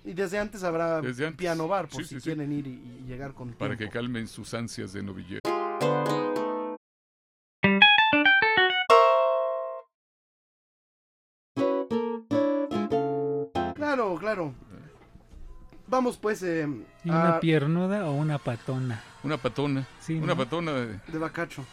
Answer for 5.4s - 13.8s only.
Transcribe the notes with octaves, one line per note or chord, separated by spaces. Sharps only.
G#3 F4 G4
D3 B3 C5
G#3 D#4
A3
G3
G#5
A5
D4
G5
A4
F#4
F#5
A#4 C5 E5 C#6
C#4 E4 F#4 G4 B4 C#5
A#3 A4 A#4
D4 E4 C#5
G#3 E4 F4 E5
C#3 A4 F5
F2 G#3 C4 F4 E5 G5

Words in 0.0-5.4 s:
Y desde antes habrá Desde antes. piano bar por Sí, si sí, sí. quieren ir y, y llegar con Para que calmen sus ansias de novillero.